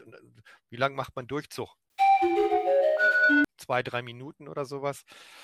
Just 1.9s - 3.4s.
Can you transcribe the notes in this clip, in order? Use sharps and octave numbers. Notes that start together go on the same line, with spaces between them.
G5
F4
G#4
F#5
C#5
D#5
F#6
F#6
D4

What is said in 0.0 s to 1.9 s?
Äh, wie lange macht man Durchzug?